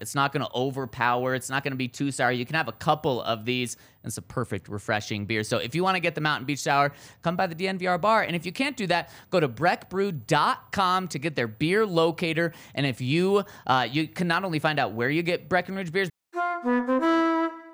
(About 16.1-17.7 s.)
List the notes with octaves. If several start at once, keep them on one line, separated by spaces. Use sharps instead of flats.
F4
B3
C4
E4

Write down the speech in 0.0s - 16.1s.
It's not going to overpower. It's not going to be too sour. You can have a couple of these, and it's a perfect, refreshing beer. So if you want to get the Mountain Beach Sour, come by the DNVR bar. And if you can't do that, go to breckbrew.com to get their beer locator. And if you uh, you can not only find out where you get Breckenridge beers,